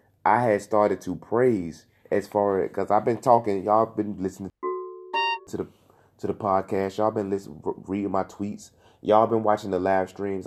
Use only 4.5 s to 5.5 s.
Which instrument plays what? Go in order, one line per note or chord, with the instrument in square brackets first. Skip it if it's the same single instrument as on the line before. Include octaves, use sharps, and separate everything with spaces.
[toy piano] F#4 A4
[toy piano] G4 D5 [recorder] A#5